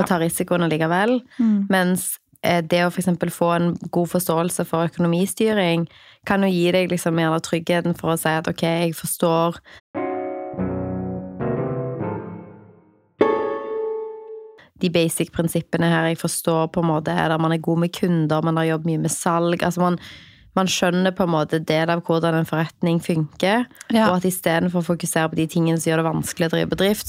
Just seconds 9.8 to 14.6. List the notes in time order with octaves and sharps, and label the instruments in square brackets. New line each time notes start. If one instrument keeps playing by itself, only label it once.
[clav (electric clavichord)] C#4 D#4 F4 F#4
B1 F#2 F#3
D2 B2 A#3 E5
C3 E3
G#2 F3 A4
[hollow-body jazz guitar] G#4 A4 C#5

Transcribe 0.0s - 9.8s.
og tar risikoen allikevel. Mm. Mens eh, det å f.eks. få en god forståelse for økonomistyring kan jo gi deg liksom mer tryggheten for å si at ok, jeg forstår